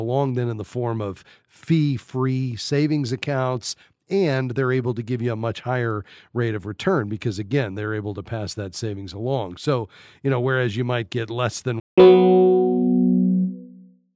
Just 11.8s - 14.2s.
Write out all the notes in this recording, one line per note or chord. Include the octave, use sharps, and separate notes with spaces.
F#3 B3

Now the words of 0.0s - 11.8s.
along then in the form of fee free savings accounts and they're able to give you a much higher rate of return because again they're able to pass that savings along. So you know whereas you might get less than